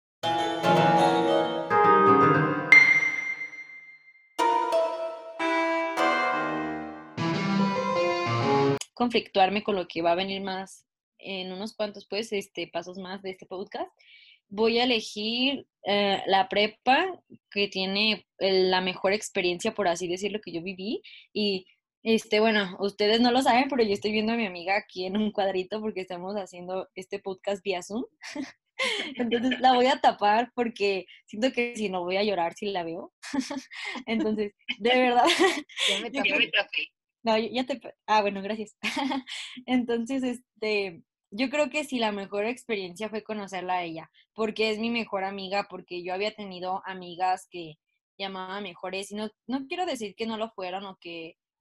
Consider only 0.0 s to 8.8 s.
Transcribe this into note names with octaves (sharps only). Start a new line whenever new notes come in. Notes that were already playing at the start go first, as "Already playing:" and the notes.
E3 F4
A4
F2 D#3 A3 C#4 F4
E3 A#3
B3 C#4 A#5
D#4
G#4 A#4 C5
G3 D#4
C#3 B3 C5
D3 D#3 B4 F5
C5
C7
F4 A#4 B4
E5
E4 G4
E2 B3 E4 F#4 C5 D5
D#2
E3
G3
B4
C5
F4
A#2
C#3